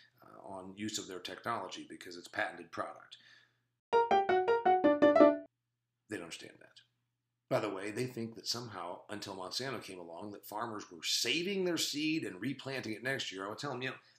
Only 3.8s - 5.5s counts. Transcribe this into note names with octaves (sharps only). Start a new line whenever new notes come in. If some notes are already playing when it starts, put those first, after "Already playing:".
A#4 A#5
G4 G5
F#4 F#5
A#4 A#5
F#4 F#5
D4 D5
D4 D5
E5
D4 D5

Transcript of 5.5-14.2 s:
They don't understand that. By the way, they think that somehow, until Monsanto came along, that farmers were saving their seed and replanting it next year. I would tell them, you know,